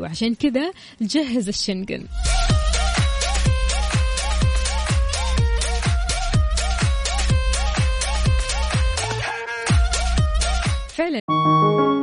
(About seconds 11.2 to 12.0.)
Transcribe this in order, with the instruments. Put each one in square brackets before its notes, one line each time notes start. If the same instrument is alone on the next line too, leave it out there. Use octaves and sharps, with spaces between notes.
[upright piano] D#3 [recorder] C#6
[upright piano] D#3
G#3
C#4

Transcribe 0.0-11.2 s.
عشان كذا جهز الشنقن فعلا